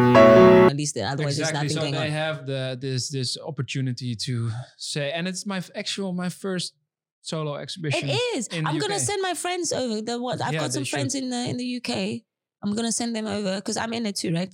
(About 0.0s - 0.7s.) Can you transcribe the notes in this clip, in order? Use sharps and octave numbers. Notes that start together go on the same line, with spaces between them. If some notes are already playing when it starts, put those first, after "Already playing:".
Already playing: B2
A2 C#5 E5
F#3